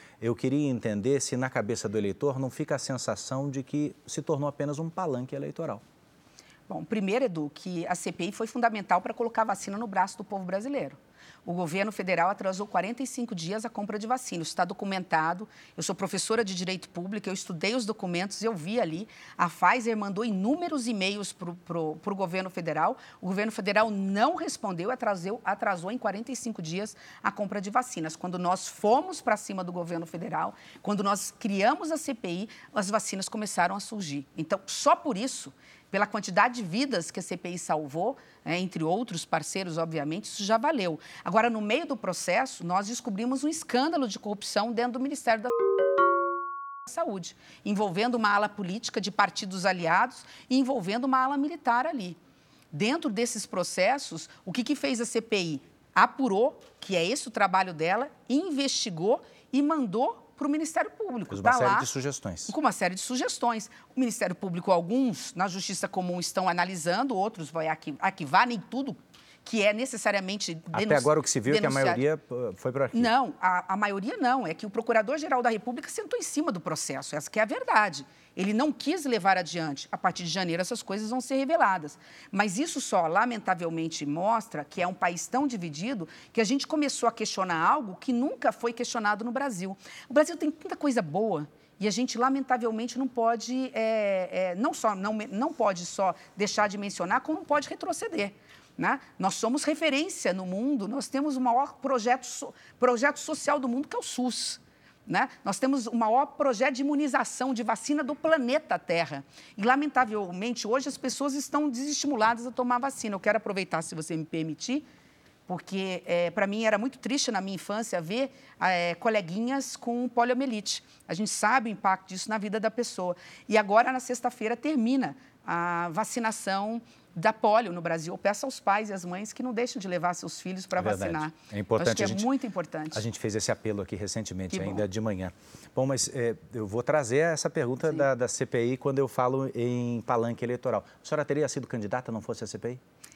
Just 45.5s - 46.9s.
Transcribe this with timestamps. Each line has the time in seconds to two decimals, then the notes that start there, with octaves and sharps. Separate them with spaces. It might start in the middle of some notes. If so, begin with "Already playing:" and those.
Already playing: A#4 C6 D#6
45.59 G4
45.79 C#5
45.98 F4 C#6 F6